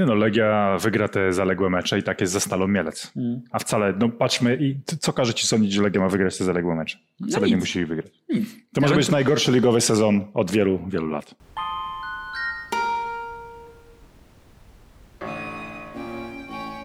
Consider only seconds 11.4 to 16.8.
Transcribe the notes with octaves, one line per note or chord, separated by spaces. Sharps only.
A5 C6 D#6 G7
F#6
F6 G6 A#6
A#4
A1 D3 D#6
A#2 C#4 G5
A1 C#4 G5 C#6